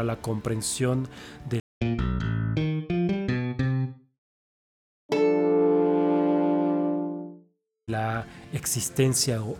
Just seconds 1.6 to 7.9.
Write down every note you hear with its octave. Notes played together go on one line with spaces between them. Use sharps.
A#2
B1
A1
D#3
F3
G3
B2
C3
F3 G3 D4 A4